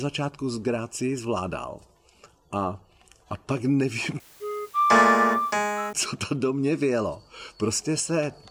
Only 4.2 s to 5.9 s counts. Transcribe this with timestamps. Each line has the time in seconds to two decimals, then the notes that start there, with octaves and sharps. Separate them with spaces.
4.40 G#4
4.73 D6
4.90 A#2 G#3 A3
5.53 G#3
5.77 E6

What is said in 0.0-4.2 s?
začátku z Gráci zvládal. A, a pak nevím,